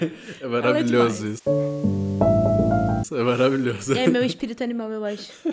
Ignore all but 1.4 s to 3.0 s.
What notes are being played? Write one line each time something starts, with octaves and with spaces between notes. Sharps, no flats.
D3 C#5
G2
A1 E5
E5
A1
F5
G5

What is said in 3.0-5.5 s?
isso, é maravilhoso. É meu espírito animal, eu acho.